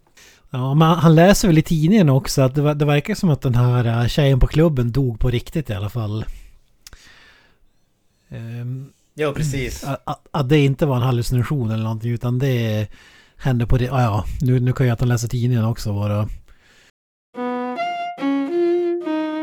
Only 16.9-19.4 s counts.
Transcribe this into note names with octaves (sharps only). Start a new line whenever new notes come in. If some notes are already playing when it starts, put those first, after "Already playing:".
B3
F5
C#4
F4
D#4